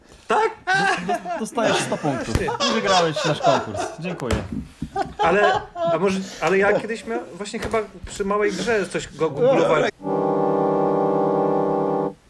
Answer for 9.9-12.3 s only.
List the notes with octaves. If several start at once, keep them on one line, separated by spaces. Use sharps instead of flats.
D#3 E3 G3 C#4 D4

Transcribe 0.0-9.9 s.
Tak? Do, dostajesz 100 punktów i wygrałeś nasz konkurs. Dziękuję. Ale, a może, ale ja kiedyś miałem, właśnie chyba przy małej grze coś go googlowałem